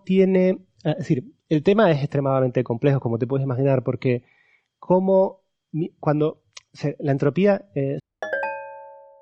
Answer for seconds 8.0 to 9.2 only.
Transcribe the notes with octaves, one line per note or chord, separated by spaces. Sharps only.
D#5
C#5
A5